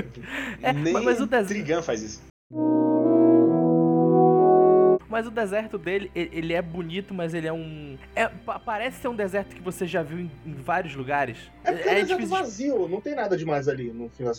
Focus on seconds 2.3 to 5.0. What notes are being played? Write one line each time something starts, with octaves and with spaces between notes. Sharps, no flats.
B2 A#3 C#4 D#4
E4
E3 B3
F#4
E3 G#3 C#4